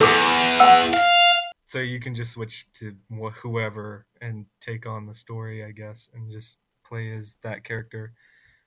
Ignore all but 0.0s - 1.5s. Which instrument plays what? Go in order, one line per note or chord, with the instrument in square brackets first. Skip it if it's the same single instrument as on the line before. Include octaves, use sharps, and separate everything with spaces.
[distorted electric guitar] E2 [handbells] A4 D6
[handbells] F#5 E6
[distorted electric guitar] F5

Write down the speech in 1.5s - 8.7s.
So you can just switch to whoever and take on the story, I guess, and just play as that character,